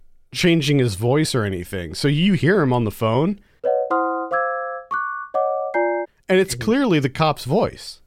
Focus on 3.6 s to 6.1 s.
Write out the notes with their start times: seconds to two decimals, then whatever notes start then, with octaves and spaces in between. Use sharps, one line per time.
3.64 B4 C#5 D#5 F#5
3.90 E4 C5 F#5 C6 D#6 F6
4.31 C5 F5 D6 E6 G#6
4.91 C#6 D6 F#6
5.34 C#5 D#5 F#5 D6
5.74 F4 D5 G#5 A#5 G6 C7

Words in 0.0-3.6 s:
changing his voice or anything. So you hear him on the phone